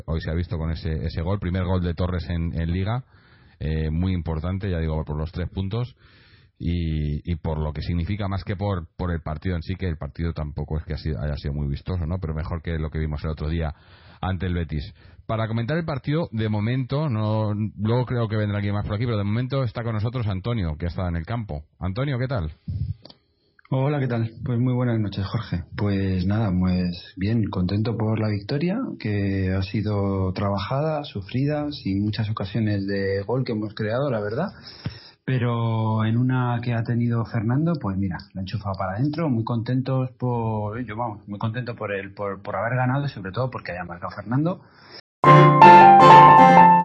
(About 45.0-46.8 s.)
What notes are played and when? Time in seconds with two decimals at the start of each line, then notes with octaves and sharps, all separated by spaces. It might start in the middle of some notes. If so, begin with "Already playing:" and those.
45.24 D3 F3 C4 C6
45.62 G3 F4 A4 C5 A5
45.81 G5
46.00 D3 F3 C4 A4 C6
46.10 A5
46.19 C6
46.28 A5
46.38 F3 C4 A4 C5 G5
46.57 A5